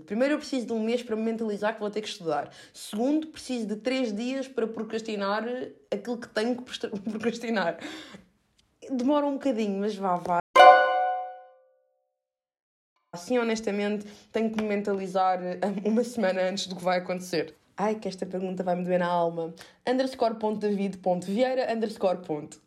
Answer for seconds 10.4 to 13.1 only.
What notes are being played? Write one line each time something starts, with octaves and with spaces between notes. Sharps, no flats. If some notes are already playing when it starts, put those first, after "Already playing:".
C5 D5 F#5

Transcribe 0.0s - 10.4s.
Primeiro, eu preciso de um mês para me mentalizar que vou ter que estudar. Segundo, preciso de três dias para procrastinar aquilo que tenho que procrastinar. Demora um bocadinho, mas vá, vá.